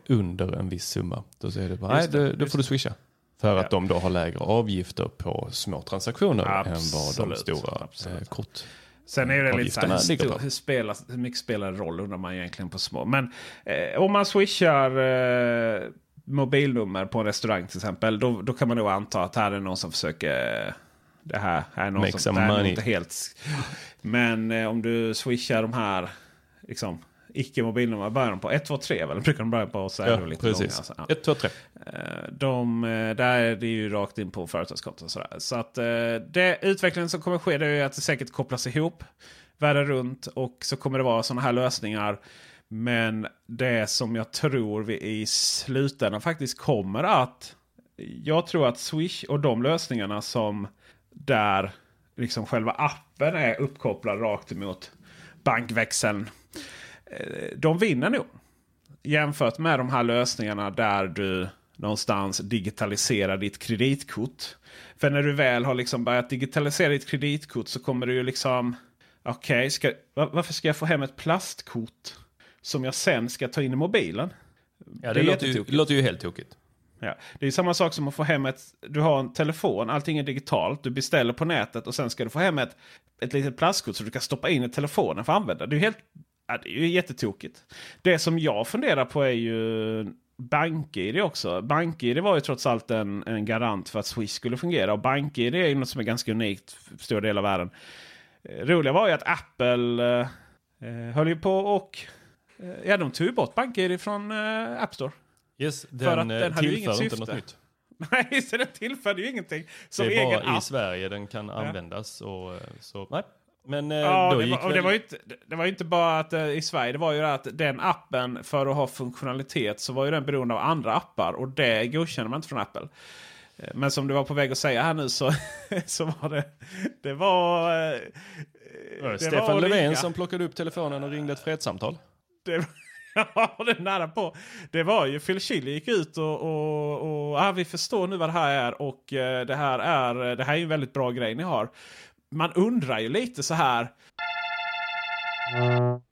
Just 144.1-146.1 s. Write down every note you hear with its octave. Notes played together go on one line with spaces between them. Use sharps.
F5 A5
B2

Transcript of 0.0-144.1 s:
under en viss summa. Då säger det bara, nej då, då får du swisha. För att Ja. de då har lägre avgifter på små transaktioner än vad de Absolut, stora absolut. kort. Sen är det lite så här, hur, stor, hur, spelar, hur mycket spelar det roll undrar man egentligen på små. Men eh, om man swishar eh, mobilnummer på en restaurang till exempel. Då, då kan man nog anta att här är någon som försöker... eh, Det här, här är någon Make som... some money. inte helt... Men eh, om du swishar de här liksom, icke-mobilnummer. Börjar de på 123 väl? Brukar de börja på så är Ja, lite precis. långa. Så, ja. Ett, två, tre. Eh, De, eh, där är det ju rakt in på företagskonto. Så att eh, det utvecklingen som kommer ske det är att det säkert kopplas ihop världen runt. Och så kommer det vara sådana här lösningar. Men det som jag tror vi i slutändan faktiskt kommer att... Jag tror att Swish och de lösningarna som där liksom själva appen är uppkopplad rakt emot bankväxeln. Eh, De vinner nog jämfört med de här lösningarna där du någonstans digitaliserar ditt kreditkort. För när du väl har liksom börjat digitalisera ditt kreditkort så kommer du ju liksom... Okej, ska va- varför ska jag få hem ett plastkort som jag sen ska ta in i mobilen? Ja, Det det, låter, ju, låter ju helt tokigt. Ja. Det är samma sak som att få hem ett... Du har en telefon, allting är digitalt. Du beställer på nätet och sen ska du få hem ett, ett litet plastkort så du kan stoppa in i telefonen för att använda. Det är helt... Ja, det är ju jättetokigt. Det som jag funderar på är ju BankID också. BankID var ju trots allt en, en garant för att Swish skulle fungera. Och BankID är ju något som är ganska unikt för stora delar av världen. Eh, Roliga var ju att Apple eh, eh, höll ju på och... Eh, ja, de tog ju bort BankID från eh, App Store. Yes, För att den, den den hade ju inget syfte. något nytt. Nej, så den tillförde ju ingenting. Som det är egen bara i app. Sverige den kan användas. Och, eh, så, nej. Men eh, Ja, det var, väl- det, var ju inte, det var inte bara att eh, i Sverige, det var ju att den appen för att ha funktionalitet så var ju den beroende av andra appar och det godkänner man inte från Apple. Eh, Men som du var på väg att säga här nu så, så var det... Det var... det Stefan var Löfven som plockade upp telefonen och ringde ett fredssamtal. Det, ja, det är nära på. Det var ju Phil Chile gick ut och, och, och ah, vi förstår nu vad det här är och det här är det här är ju en väldigt bra grej ni har. Man undrar ju lite så här,